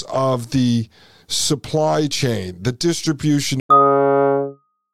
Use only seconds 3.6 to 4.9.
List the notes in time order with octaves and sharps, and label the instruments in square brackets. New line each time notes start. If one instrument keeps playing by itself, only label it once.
[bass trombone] C#3 [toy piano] D#6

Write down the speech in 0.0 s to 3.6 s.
of the supply chain, the distribution